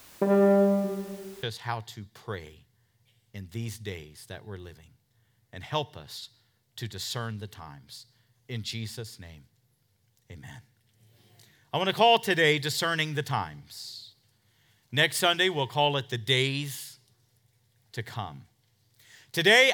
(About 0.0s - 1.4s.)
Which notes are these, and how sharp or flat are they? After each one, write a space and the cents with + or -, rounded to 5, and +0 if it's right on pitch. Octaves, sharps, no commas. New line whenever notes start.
G3 +25
G3 -40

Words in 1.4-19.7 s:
us how to pray in these days that we're living. And help us to discern the times. In Jesus' name, amen. I want to call today Discerning the Times. Next Sunday, we'll call it the days to come. Today,